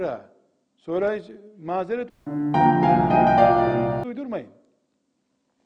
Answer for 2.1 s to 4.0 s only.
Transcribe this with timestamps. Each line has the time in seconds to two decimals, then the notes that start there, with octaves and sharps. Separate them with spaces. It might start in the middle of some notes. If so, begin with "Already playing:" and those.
2.26 D3
2.54 F2 G5 A#5
2.83 C2 F5 G#5
3.10 C2 D#5 G5
3.27 G5
3.38 A#2 D5 F5
3.67 C2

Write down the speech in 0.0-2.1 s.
ha. Sonra hiç mazeret